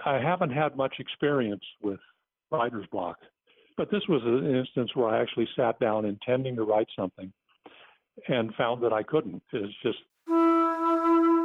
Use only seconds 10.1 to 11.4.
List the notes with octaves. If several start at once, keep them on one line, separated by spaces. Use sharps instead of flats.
E4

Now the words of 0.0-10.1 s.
I haven't had much experience with writer's block, but this was an instance where I actually sat down intending to write something and found that I couldn't. It's just,